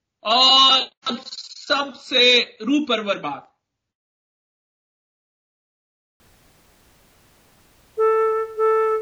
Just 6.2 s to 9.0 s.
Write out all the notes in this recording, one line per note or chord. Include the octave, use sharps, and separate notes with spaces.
A4
A4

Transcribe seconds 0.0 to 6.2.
और सबसे रूपरवर बात।